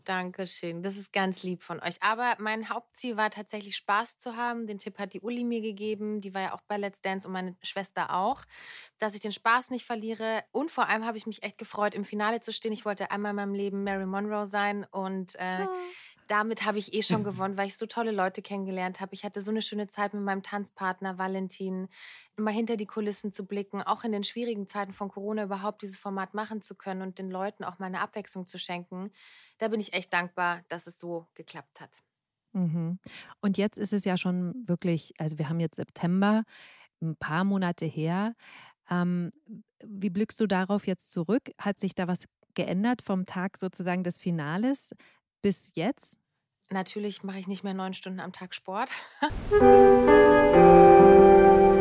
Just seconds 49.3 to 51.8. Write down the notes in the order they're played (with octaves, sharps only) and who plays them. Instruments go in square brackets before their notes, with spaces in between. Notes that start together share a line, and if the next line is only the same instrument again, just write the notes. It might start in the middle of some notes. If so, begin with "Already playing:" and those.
[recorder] G#4
[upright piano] B3 [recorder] G4
[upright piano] D4 [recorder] G#4
[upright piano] F3 [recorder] G4
[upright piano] G3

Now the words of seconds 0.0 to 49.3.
Danke schön. Das ist ganz lieb von euch. Aber mein Hauptziel war tatsächlich Spaß zu haben. Den Tipp hat die Uli mir gegeben. Die war ja auch bei Let's Dance und meine Schwester auch. Dass ich den Spaß nicht verliere. Und vor allem habe ich mich echt gefreut, im Finale zu stehen. Ich wollte einmal in meinem Leben Mary Monroe sein. Und äh, damit habe ich eh schon gewonnen, weil ich so tolle Leute kennengelernt habe. Ich hatte so eine schöne Zeit mit meinem Tanzpartner Valentin, immer hinter die Kulissen zu blicken, auch in den schwierigen Zeiten von Corona überhaupt dieses Format machen zu können und den Leuten auch mal eine Abwechslung zu schenken. Da bin ich echt dankbar, dass es so geklappt hat. Mhm. Und jetzt ist es ja schon wirklich, also wir haben jetzt September, ein paar Monate her. Ähm, wie blickst du darauf jetzt zurück? Hat sich da was geändert vom Tag sozusagen des Finales bis jetzt? Natürlich mache ich nicht mehr neun Stunden am Tag Sport.